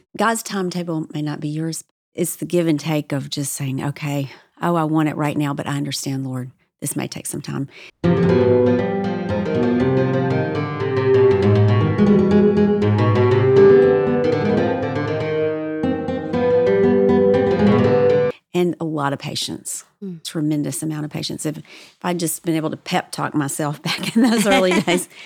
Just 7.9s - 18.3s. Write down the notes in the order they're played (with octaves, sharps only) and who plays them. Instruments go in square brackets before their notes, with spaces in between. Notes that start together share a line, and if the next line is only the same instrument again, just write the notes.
[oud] C3 [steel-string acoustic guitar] F3
[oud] D3
[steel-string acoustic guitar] C3
[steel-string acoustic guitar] B2 [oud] F3
[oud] G#2
F3
G3
F3
[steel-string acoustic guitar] G#2 [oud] F3
[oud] D#3
[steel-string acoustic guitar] B2
[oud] F3
[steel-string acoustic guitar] C3 [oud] G3
[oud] F3
F3
D#3
D3
C3
C3
B2
G2
G#2
G#2
B2
[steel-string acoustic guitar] D#3
G#3
G3
G3
G#3
G#3
[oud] G#2
B2
B2
C3
[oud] D3 [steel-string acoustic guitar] G#3
[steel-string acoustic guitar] B3
C4
B3
[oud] D#3
D3
[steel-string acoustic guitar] G#3
[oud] D#3 [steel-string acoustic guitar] B3
[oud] F3 [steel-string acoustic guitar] C4
[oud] D3
D3
D#3
D#3
[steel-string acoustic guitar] C4
C4
[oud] F3 [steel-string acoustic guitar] B3
[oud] F3
G3
[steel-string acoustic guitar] B3
B3
[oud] G3 [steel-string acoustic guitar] C4
[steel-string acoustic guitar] B3
[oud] F3
[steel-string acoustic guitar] G#3
[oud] B2
[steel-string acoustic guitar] B3
[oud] C3
[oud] D3 [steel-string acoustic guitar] B3
[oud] D3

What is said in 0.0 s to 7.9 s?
God's timetable may not be yours. It's the give and take of just saying, okay, oh, I want it right now, but I understand, Lord, this may take some time